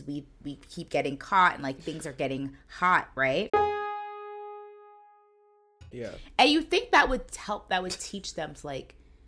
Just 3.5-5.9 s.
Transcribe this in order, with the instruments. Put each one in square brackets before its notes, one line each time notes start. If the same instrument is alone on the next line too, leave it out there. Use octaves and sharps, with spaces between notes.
[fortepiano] G#4 G#5